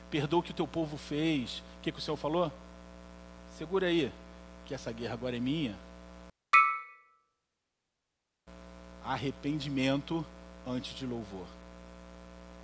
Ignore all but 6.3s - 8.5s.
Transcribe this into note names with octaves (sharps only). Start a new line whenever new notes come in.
D6 E6 B6 C#7 D#7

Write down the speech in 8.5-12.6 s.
Arrependimento antes de louvor.